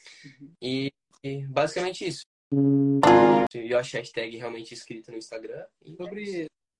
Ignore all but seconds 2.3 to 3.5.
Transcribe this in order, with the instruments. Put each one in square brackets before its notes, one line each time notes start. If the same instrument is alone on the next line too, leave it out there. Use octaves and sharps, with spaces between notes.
[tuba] C#3
[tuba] G#1 [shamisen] D4 G#4 [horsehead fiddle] F4 A#4